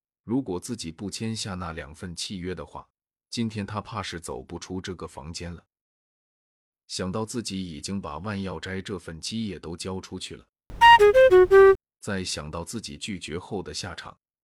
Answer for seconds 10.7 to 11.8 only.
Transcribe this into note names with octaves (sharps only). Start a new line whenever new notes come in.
A#5
G#4
C5
F#4
G4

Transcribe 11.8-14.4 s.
再想到自己拒绝后的下场，